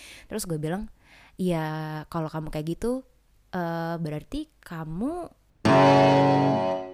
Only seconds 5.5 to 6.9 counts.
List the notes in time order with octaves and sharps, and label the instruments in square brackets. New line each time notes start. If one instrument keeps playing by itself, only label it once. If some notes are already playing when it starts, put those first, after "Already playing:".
[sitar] F#2 [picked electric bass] A2 C#3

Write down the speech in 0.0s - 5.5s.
Terus gue bilang ya kalau kamu kayak gitu uh, berarti kamu